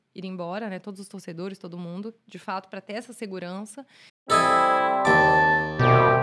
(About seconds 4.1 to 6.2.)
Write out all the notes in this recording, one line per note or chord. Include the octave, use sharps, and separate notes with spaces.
G3 C4 E4 A4 D#5 G#5
D#2 A5 D6
C2 B2 G4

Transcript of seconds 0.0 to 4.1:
ir embora, né? Todos os torcedores, todo mundo, de fato, para ter essa segurança.